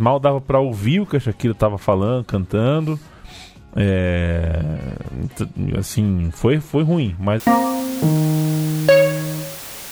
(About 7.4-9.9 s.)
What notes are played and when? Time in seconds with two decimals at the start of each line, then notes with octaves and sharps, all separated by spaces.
7.47 A#3 C4
8.02 D#3
8.89 C#5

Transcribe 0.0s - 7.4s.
mal dava pra ouvir o que a Shakira tava falando, cantando. É, assim, foi, foi ruim, mas